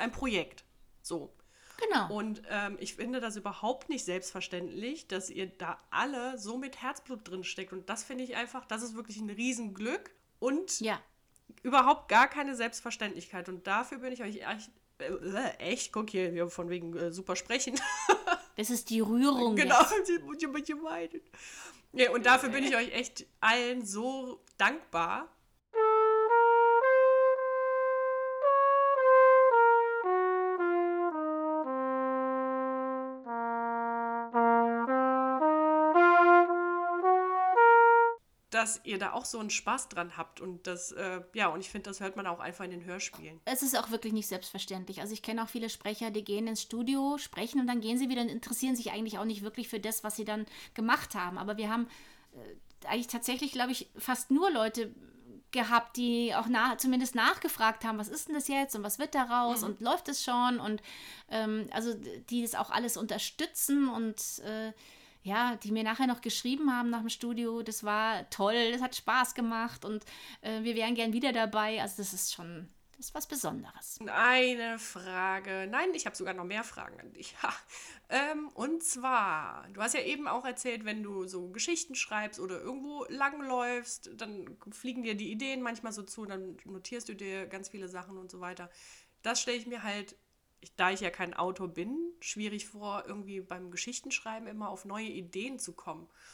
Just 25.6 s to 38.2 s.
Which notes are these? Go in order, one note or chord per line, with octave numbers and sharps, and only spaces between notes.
A4
A#4
C5
C5
C#5
C5
A#4
F#4
F4
D#4
C4
A#3
A#3
C4
D#4
F4
F4
F#4
A#4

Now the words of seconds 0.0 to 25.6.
ein Projekt. So. Genau. Und ähm, ich finde das überhaupt nicht selbstverständlich, dass ihr da alle so mit Herzblut drin steckt. Und das finde ich einfach, das ist wirklich ein Riesenglück und ja. überhaupt gar keine Selbstverständlichkeit. Und dafür bin ich euch echt, äh, echt guck hier, wir von wegen äh, super sprechen. das ist die Rührung. Genau, die meinen. Ja, und dafür bin ich euch echt allen so dankbar,